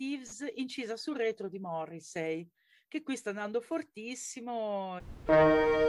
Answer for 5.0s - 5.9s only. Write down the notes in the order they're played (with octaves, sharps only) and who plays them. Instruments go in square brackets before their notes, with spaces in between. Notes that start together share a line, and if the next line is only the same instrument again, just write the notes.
[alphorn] D#3 [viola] A#4